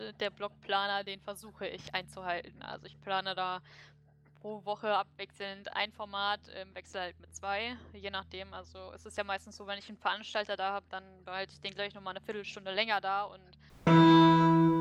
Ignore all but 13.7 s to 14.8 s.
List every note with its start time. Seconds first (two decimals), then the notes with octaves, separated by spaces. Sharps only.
13.87 E3 E4